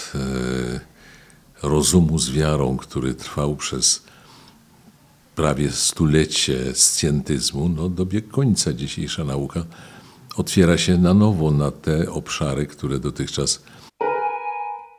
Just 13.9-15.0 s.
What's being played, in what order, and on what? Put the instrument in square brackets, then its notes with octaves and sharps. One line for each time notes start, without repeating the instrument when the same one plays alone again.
[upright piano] A#4 B4 [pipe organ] G#5